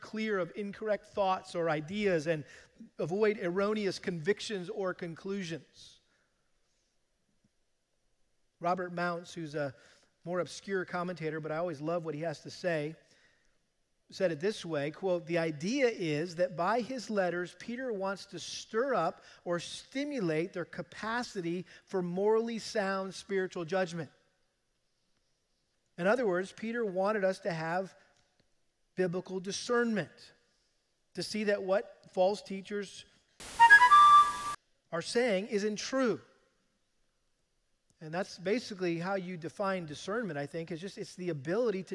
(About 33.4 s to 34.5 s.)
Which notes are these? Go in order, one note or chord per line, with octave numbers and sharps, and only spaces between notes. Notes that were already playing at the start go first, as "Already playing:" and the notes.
A#5
G#6
B5
D6